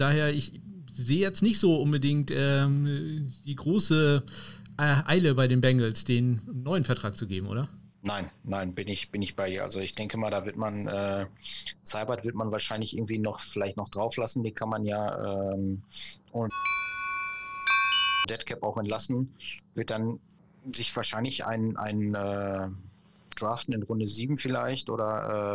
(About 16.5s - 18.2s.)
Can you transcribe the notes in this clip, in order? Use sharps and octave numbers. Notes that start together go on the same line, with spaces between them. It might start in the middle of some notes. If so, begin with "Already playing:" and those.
Already playing: C#6 F#6
D7
C#6 G6 D7
F#7